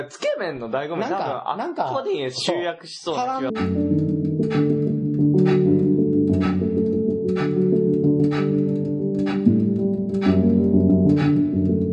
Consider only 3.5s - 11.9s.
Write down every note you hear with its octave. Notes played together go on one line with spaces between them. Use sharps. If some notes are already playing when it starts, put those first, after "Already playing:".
Already playing: A3
F#2
D4
D#3
D#3
D#3
A3
D3
A3
A3
D3
D3
F#3
F#3
G2
G2
A3
G2
F#2
F#2
A3
A3
A3
A3
F#3
D3
F#3
A3
D3
D3
D3
G3
D4
D4
D4
G3
D4
G3
A2
G3
G3
G3
G3
F#2
A#3
G3
F#2
F#2
D3
D3
D3
F#2
A3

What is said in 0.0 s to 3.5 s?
い。いや、つけ麺の醍醐味なんかなんかここに集約しそう足らな気がする。